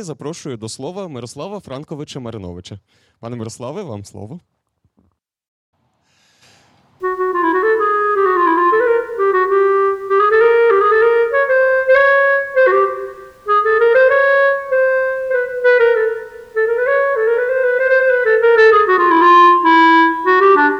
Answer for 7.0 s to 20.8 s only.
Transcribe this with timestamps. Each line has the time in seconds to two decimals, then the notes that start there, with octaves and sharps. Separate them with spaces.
7.03 F#4
7.18 F#4
7.34 F4
7.43 E4
7.53 F#4
7.63 A4
7.80 G#4
8.16 G4
8.26 F#4
8.36 F4
8.46 E4
8.57 F4
8.72 A4
8.80 B4
8.87 A#4
9.18 G4
9.33 F#4
9.49 G4
10.10 G4
10.20 G#4
10.31 A4
10.41 A#4
10.70 G4
10.81 G#4
10.91 A4
11.02 A#4
11.33 C#5
11.49 C5
11.89 C5
11.95 C#5
12.56 C5
12.67 F#4
12.72 G4
13.48 G#4
13.65 A4
13.80 A#4
13.95 C5
14.10 C#5
14.71 C5
15.30 C5
15.33 B4
15.64 B4
15.80 A#4
15.96 A4
16.56 A4
16.67 A#4
16.78 B4
16.87 C#5
17.16 A4
17.27 A#4
17.38 B4
17.49 C5
17.64 B4
17.79 C5
17.90 C5
18.01 C5
18.10 B4
18.25 A4
18.42 A#4
18.57 A4
18.72 G#4
18.88 F#4
18.98 F4
19.10 E4
19.21 F4
19.65 E4
20.26 F#4
20.41 G4
20.56 D4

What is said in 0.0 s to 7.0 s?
запрошую до слова Мирослава Франковича Мариновича. Пане Мирославе, вам слово.